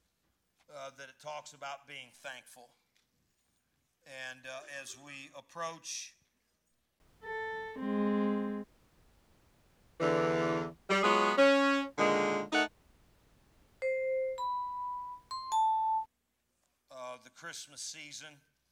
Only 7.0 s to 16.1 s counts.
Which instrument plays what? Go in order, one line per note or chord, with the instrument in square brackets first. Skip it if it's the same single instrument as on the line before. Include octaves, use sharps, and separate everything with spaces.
[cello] A4
G#3 C4
[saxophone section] E2 D3 E3
G3
F#3 G#3 B3 F4 G#4 C#5
C#4
A#2 D3 D#3 G#3
A3 D#4 A4 A#4 D#5 F#5
[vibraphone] C5
B5
C6
A5